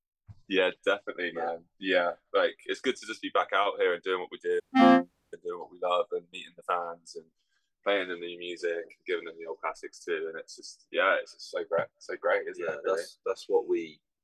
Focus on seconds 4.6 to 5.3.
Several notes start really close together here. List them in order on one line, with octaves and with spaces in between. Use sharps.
C4 A#3 F3